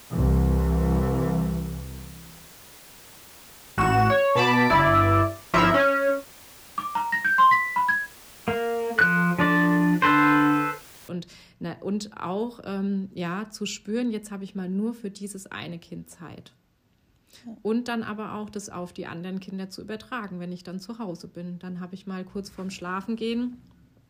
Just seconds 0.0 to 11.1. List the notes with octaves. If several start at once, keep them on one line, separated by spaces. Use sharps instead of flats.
C2 E3
A1 F#4 E7
C#5
B2 A5 B5 D6
G1 E4 D5
G#1 F3 E4 E5 A#5
C#4
D6
A#5
A#6
G6
C6
B6
B5
G#6
A#3
F3 A4 F#6
F3 D4 D5
D3 A4 B4 C5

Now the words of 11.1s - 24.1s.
Und, na, und auch ähm, ja, zu spüren, jetzt habe ich mal nur für dieses eine Kind Zeit. Und dann aber auch das auf die anderen Kinder zu übertragen, wenn ich dann zu Hause bin. Dann habe ich mal kurz vorm Schlafen gehen